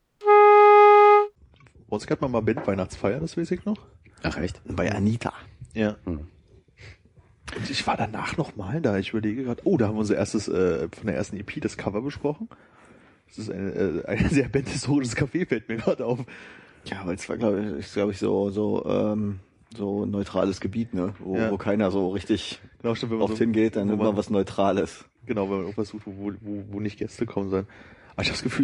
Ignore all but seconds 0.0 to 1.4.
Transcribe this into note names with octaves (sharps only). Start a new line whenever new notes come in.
G#4